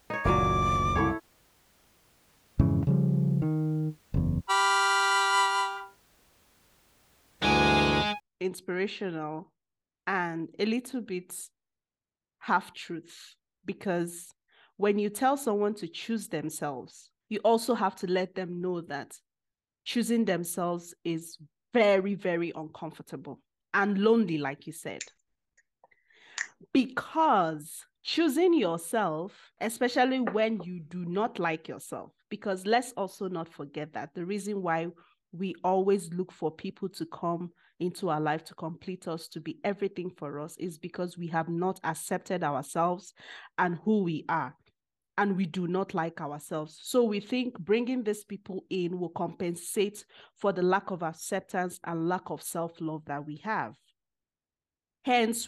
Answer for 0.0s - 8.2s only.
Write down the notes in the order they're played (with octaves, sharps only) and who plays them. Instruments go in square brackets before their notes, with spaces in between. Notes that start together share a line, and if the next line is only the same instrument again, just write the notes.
[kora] D#4 C#5
[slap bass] F#1 D2 D#3 [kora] A#2 F#3 A#4 [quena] D6
[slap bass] C2 F#2 C#3 [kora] E4 A4 C#5
[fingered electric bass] F2 G#2 C#3 E3
C#3 F3 G3
D#3
F#1 E2
[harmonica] G4 B5 F6
[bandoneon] D2 [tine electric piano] G2 D3 E3 [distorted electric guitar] G#3 [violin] G#5